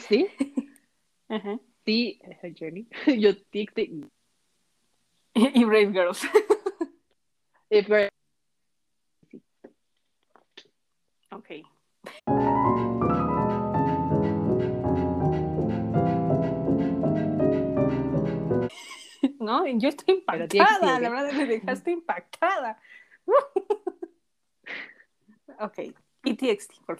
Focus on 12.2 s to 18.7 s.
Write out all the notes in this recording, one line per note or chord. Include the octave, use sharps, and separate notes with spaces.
C#2 B2 G#3 C#4 G#5
A5
A#5
B5
A#2 F#3 A#3 C6
D#2 C#3 F3 G#3 B3 D6
E6
D#6
B5
B2 G#3 B3 A5
F2 C#3 E3 A5
G#2 E3 G#3 C#4
C#2 B2 F#3
F2 C#3 F#3 G#5
D#2 D#3 F#3 G5
A2 F3 A3 C4
C3 E3 G3 C4 F5
C#2 C3 E3 E5
F#2 C#3 F3 A3 C4
G#2 D#3 G3 A#3 E5
C#2 C#3 F#3 D#5
C#2 C3 D#3 D5
C3 E3 G#3 C#5
A#2 F#3 B3